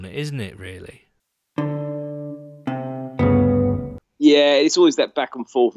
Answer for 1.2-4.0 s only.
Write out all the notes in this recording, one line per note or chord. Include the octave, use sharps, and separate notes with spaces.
D3
C3
G1 D2 C#3 B3